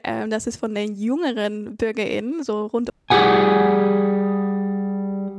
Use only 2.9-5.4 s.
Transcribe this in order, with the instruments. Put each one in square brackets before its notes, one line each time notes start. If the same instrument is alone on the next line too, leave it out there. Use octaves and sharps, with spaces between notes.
[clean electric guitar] G3 G4 G#4 F#5 G#5